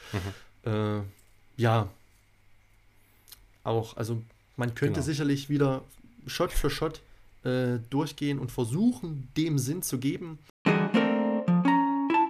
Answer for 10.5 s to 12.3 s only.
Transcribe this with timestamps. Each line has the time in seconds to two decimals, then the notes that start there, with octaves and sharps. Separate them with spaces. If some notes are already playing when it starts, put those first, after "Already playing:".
10.66 D3 E3 G3 D#4 F#4 G#4
10.94 A3 A#3 C4 D4 A4 A#4
11.48 F3
11.65 C#4 A#5
12.10 E4 A5